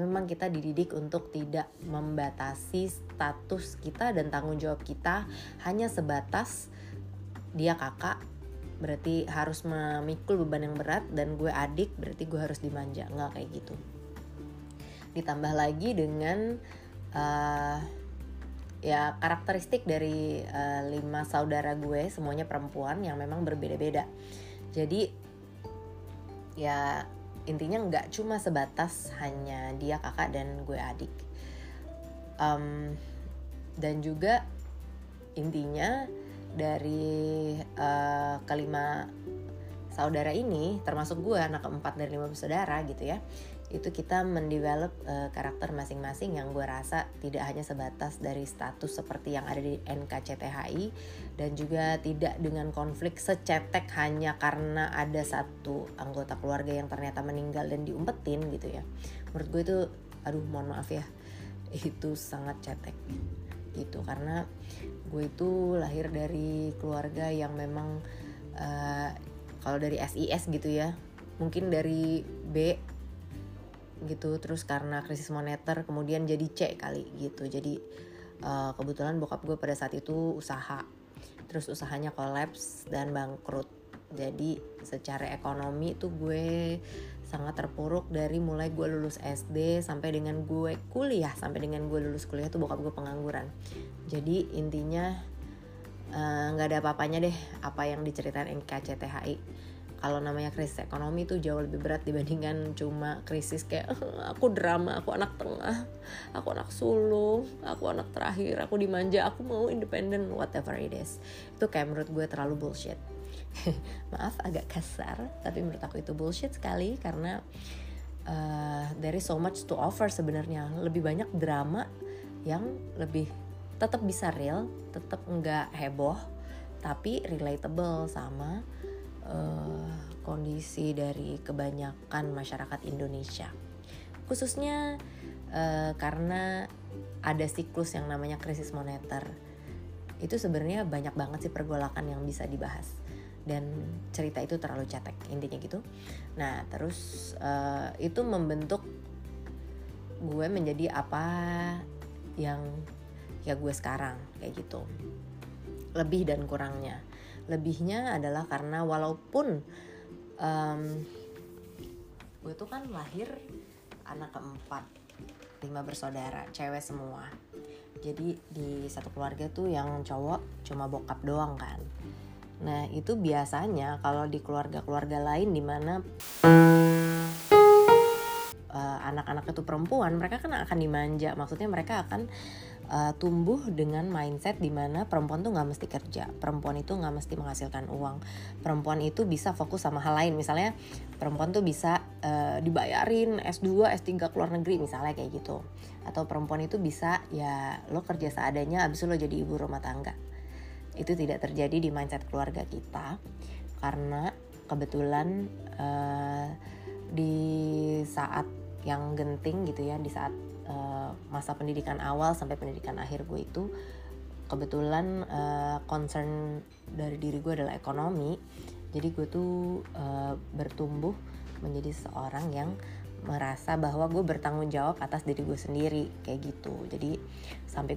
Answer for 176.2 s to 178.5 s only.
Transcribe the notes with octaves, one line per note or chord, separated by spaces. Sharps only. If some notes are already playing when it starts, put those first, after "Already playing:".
E3
G#4
A#4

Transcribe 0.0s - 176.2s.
memang kita dididik untuk tidak membatasi status kita dan tanggung jawab kita hanya sebatas dia kakak. Berarti harus memikul beban yang berat dan gue adik berarti gue harus dimanja. Nggak kayak gitu. Ditambah lagi dengan uh, ya karakteristik dari uh, lima saudara gue semuanya perempuan yang memang berbeda-beda. Jadi ya intinya nggak cuma sebatas hanya dia kakak dan gue adik. Um, dan juga intinya dari uh, kelima saudara ini termasuk gue anak keempat dari lima bersaudara gitu ya itu kita mendevelop uh, karakter masing-masing yang gue rasa tidak hanya sebatas dari status seperti yang ada di NKCTHI dan juga tidak dengan konflik secetek hanya karena ada satu anggota keluarga yang ternyata meninggal dan diumpetin gitu ya. Menurut gue itu aduh mohon maaf ya itu sangat cetek gitu. Karena gue itu lahir dari keluarga yang memang uh, kalau dari SIS gitu ya mungkin dari B gitu terus karena krisis moneter kemudian jadi C kali gitu. Jadi uh, kebetulan bokap gue pada saat itu usaha terus usahanya kolaps dan bangkrut. Jadi secara ekonomi tuh gue sangat terpuruk dari mulai gue lulus SD sampai dengan gue kuliah sampai dengan gue lulus kuliah tuh bokap gue pengangguran. Jadi intinya eh, nggak uh, ada apa-apanya deh apa yang diceritain NKCTHI kalau namanya krisis ekonomi itu jauh lebih berat dibandingkan cuma krisis kayak aku drama, aku anak tengah, aku anak sulung, aku anak terakhir, aku dimanja, aku mau independen, whatever it is. Itu kayak menurut gue terlalu bullshit. Maaf agak kasar, tapi menurut aku itu bullshit sekali karena uh, there is so much to offer sebenarnya. Lebih banyak drama yang lebih tetap bisa real, tetap enggak heboh, tapi relatable sama uh, kondisi dari kebanyakan masyarakat Indonesia. Khususnya uh, karena ada siklus yang namanya krisis moneter. Itu sebenarnya banyak banget sih pergolakan yang bisa dibahas. Dan cerita itu terlalu cetek intinya gitu. Nah terus uh, itu membentuk gue menjadi apa yang ya gue sekarang kayak gitu. Lebih dan kurangnya lebihnya adalah karena walaupun um, gue tuh kan lahir anak keempat lima bersaudara cewek semua. Jadi di satu keluarga tuh yang cowok cuma bokap doang kan. Nah itu biasanya kalau di keluarga-keluarga lain di mana